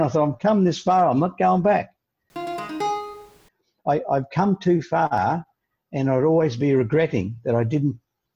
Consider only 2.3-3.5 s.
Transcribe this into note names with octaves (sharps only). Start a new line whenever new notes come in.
F4
F4
G#3
D#4
G#4